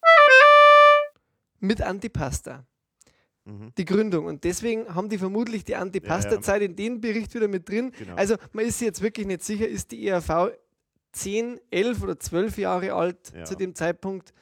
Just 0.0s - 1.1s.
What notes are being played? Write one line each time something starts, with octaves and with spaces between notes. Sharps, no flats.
E5
D5
C5
D5